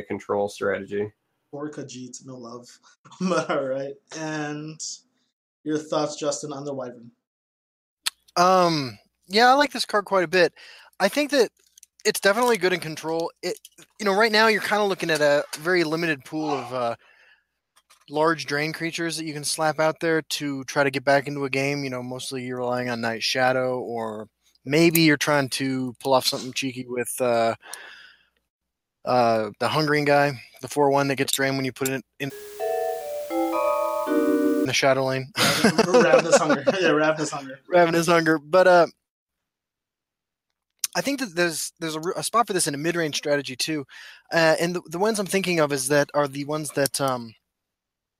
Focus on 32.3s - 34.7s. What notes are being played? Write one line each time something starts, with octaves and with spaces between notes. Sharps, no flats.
G#4
A4 A#4 E5 F#5
D5
E4 C5 G5 G#5
D5 D#5 A5 B5 C#6 D#6
C4 D4 D#4 F#4 A#4 D5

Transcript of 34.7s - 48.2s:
the Shadow Lane. Ravenous Hunger. Yeah, Ravenous Hunger. Ravenous Hunger. But uh, I think that there's there's a, a spot for this in a mid range strategy too, uh, and the, the ones I'm thinking of is that are the ones that um,